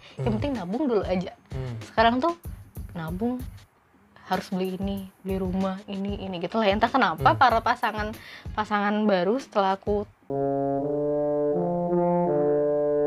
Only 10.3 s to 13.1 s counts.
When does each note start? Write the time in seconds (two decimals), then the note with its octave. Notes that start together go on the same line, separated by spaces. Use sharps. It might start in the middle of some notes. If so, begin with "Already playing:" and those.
Already playing: C#3
10.81 D3
11.54 F3
11.90 F3
12.27 D3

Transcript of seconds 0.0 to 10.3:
Yang penting nabung dulu aja. Sekarang tuh nabung harus beli ini, beli rumah, ini, ini gitu lah. Entah kenapa para pasangan pasangan baru setelah aku